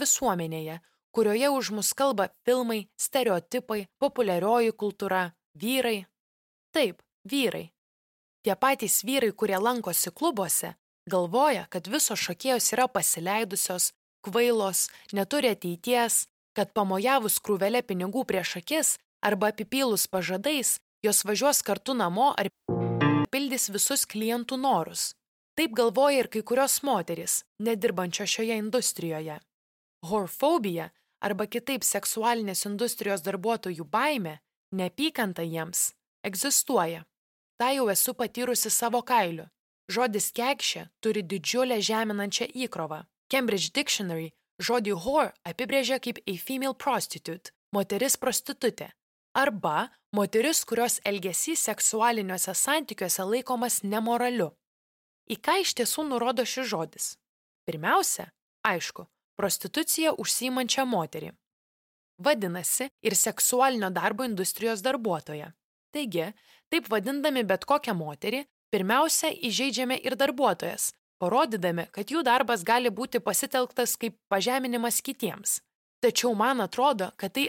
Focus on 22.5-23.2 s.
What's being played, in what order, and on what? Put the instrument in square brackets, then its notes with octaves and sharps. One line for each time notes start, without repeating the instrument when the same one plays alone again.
[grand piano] A#2 F3 A#3
[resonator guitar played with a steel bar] D3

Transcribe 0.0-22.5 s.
visuomenėje, kurioje už mus kalba filmai, stereotipai, populiarioji kultūra, vyrai. Taip, vyrai. Tie patys vyrai, kurie lankosi klubuose, galvoja, kad visos šokėjos yra pasileidusios, kvailos, neturi ateities, kad pamojavus krūvelę pinigų prieš akis arba apipylus pažadais, jos važiuos kartu namo ar